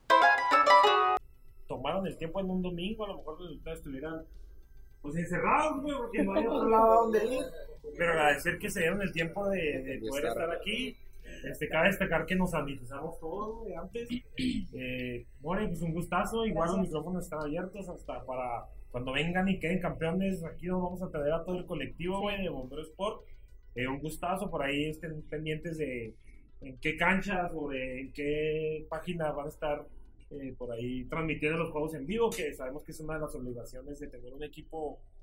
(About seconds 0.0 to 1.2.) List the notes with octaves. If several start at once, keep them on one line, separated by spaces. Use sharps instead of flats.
E4 C5
F5 G#5
B5
D4 C#5 E6
D5 B5
F#4 G#4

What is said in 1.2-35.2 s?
tomaron el tiempo en un domingo, a lo mejor ustedes estuvieran pues encerrados, güey, porque no hay otro lado a donde ir. Pero agradecer que se dieron el tiempo de, de De poder estar. estar aquí. Este, cabe destacar que nos sanitizamos todos güey, antes. Eh, bueno, pues un gustazo. Igual los micrófonos están abiertos hasta para cuando vengan y queden campeones. Aquí nos vamos a traer a todo el colectivo, güey, de Bombero Sport. Eh, un gustazo. Por ahí estén pendientes de en qué canchas o de en qué página van a estar eh, por ahí transmitiendo los juegos en vivo, que sabemos que es una de las obligaciones de tener un equipo